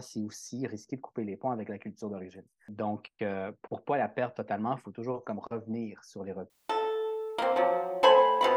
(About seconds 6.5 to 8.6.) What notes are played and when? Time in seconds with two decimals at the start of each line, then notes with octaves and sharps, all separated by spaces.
6.69 A4
7.38 A#3 C4
7.56 F3 F#3
8.03 A3 C5 G#5 B5
8.41 B2 C4 B5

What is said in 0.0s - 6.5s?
c'est aussi risquer de couper les ponts avec la culture d'origine. Donc, euh, pour pas la perdre totalement, il faut toujours comme revenir sur les